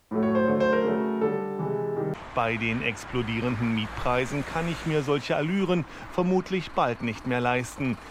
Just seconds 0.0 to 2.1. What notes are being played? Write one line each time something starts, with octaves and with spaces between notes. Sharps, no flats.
A2 F#3 A3
C#5
C5
D3 F#3 A3
C5
A#4
C#3 F#3 A3
D3 G3 A4
C3 E3 G#3
C3 D#3 G3